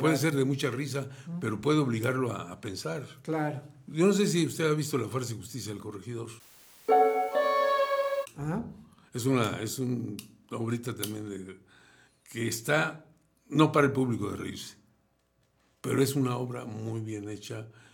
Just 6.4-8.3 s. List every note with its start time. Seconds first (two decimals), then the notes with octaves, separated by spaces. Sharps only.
6.88 A4 C#5 F#5
7.35 C#5 D5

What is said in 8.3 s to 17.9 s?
Ajá. Es una, es un obrita también de, que está, no para el público de reírse, pero es una obra muy bien hecha